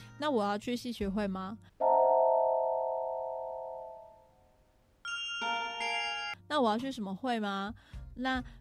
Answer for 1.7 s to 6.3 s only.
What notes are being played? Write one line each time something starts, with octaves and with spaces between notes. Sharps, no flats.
C5 D#5 E5 F#5 A5 A#5
F6 F7
A#4 F5 A5
G#5 C7 D7 F7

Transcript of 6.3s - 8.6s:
那我要去什么会吗？那